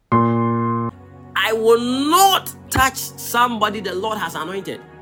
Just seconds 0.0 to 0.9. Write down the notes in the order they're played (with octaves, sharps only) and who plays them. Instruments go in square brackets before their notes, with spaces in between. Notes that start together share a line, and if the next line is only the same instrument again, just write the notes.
[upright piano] A#2 C6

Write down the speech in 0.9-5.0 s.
I will not touch somebody the Lord has anointed.